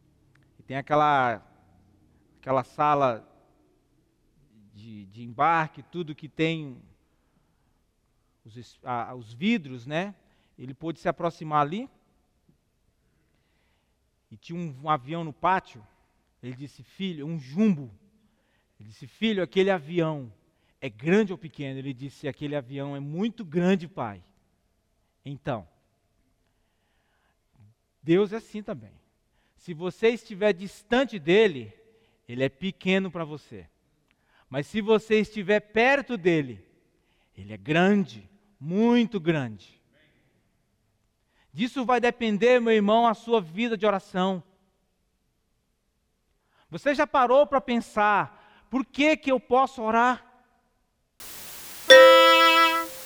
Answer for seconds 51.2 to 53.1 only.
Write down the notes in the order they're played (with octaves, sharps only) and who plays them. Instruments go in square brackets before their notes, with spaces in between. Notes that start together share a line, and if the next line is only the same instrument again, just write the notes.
[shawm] E4 [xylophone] C5 A#6